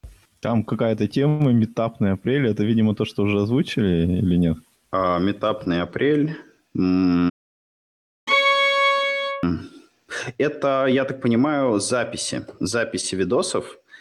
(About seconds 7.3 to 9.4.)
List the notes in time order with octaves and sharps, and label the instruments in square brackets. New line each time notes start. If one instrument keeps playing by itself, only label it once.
[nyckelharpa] C#5 C#6